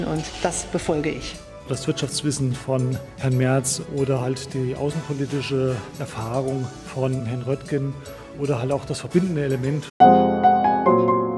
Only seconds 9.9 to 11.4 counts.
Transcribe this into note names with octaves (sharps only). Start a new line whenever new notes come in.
F2 C3 F3 G#3 C4 F#5
F#5
G#5
A#2 F#3 C4 C6
C6